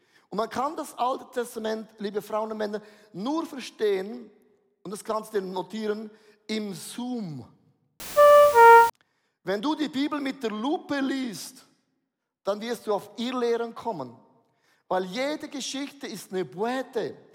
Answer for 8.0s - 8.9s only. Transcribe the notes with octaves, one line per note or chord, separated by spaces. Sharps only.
D5
A#4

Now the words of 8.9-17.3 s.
Wenn du die Bibel mit der Lupe liest, dann wirst du auf Irrlehren kommen. Weil jede Geschichte ist eine Poete.